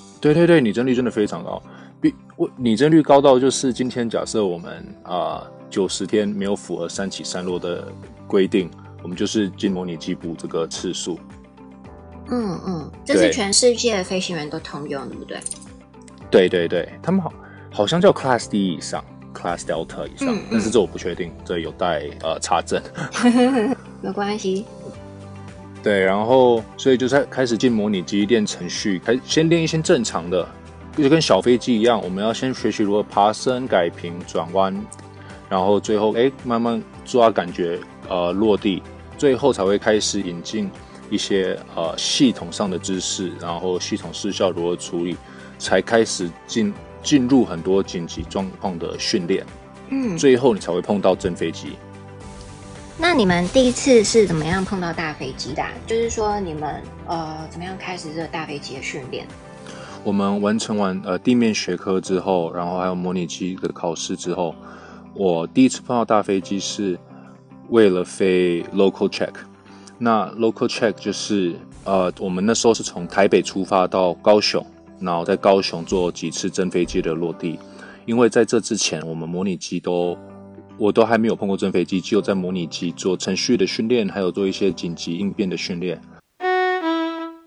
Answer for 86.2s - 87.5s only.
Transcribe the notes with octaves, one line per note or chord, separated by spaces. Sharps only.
F#4
E4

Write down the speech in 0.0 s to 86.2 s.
对对对，拟真率真的非常高。比我拟真率高到就是今天假设我们啊九十天没有符合三起三落的规定，我们就是进模拟机补这个次数。嗯嗯，这是全世界的飞行员都通用，对不对？对对对，他们好 好像叫 Class D 以上，Class Delta 以上，嗯嗯、但是这我不确定，这有待呃查证。没关系。对，然后所以就在开始进模拟机练程序，开先练一些正常的，就跟小飞机一样，我们要先学习如何爬升、改平、转弯，然后最后哎慢慢抓感觉呃落地，最后才会开始引进。一些呃系统上的知识，然后系统失效如何处理，才开始进进入很多紧急状况的训练。嗯，最后你才会碰到真飞机。那你们第一次是怎么样碰到大飞机的啊？就是说你们呃怎么样开始这个大飞机的训练？我们完成完呃地面学科之后，然后还有模拟机的考试之后，我第一次碰到大飞机是 为了飞 local check。那 local check 就是呃，我们那时候是从台北出发到高雄，然后在高雄做几次真飞机的落地。因为在这之前，我们模拟机都我都还没有碰过真飞机，只有在模拟机做程序的训练，还有做一些紧急应变的训练。